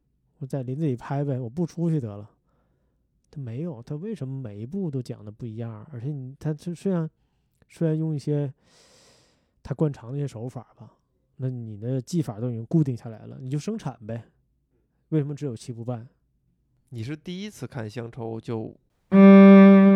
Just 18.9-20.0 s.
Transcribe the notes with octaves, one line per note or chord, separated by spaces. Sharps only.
G3